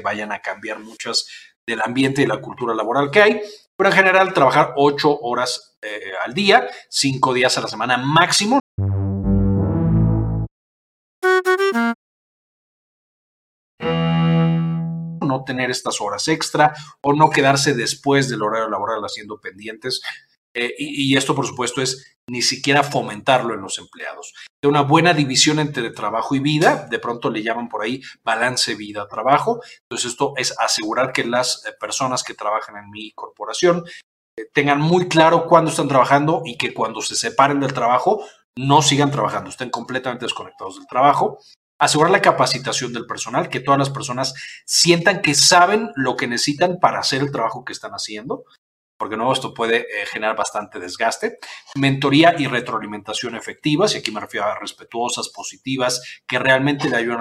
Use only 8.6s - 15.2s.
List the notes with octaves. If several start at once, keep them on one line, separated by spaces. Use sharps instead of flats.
G2
A1 G2
D#2 E3
A1
F#4
F#4
G4
A#3
E2 E3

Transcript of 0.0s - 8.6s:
vayan a cambiar muchas del ambiente y la cultura laboral que hay, pero en general trabajar ocho horas eh, al día, cinco días a la semana máximo,